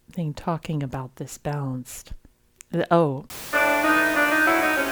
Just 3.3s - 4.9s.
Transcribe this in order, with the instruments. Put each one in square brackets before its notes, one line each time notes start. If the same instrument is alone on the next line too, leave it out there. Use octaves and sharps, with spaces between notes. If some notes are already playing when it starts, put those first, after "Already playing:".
[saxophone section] A2 D4
E3 A3 D#4
A#2 D4
D#4
F#3 A3 E4
D#4
C3 C#4